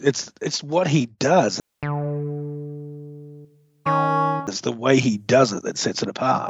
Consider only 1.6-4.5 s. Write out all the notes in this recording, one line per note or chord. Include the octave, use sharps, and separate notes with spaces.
D3
D#3 C#4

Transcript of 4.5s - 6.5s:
It's the way he does it that sets it apart.